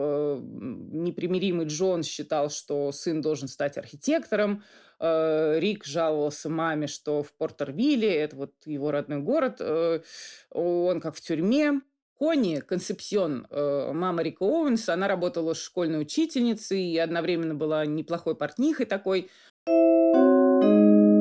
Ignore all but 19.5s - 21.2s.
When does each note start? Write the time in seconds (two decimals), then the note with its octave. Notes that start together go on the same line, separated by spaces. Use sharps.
19.67 E4 C5 E5
20.14 C4 F#4 C#5 F#5
20.61 G#3 D#4 G#4 D#5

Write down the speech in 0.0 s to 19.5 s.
Э, непримиримый Джон считал, что сын должен стать архитектором. Э, Рик жаловался маме, что в Портервилле, это вот его родной город, э, он как в тюрьме. Кони Концепсион, мама Рика Оуэнса, она работала школьной учительницей и одновременно была неплохой портнихой такой–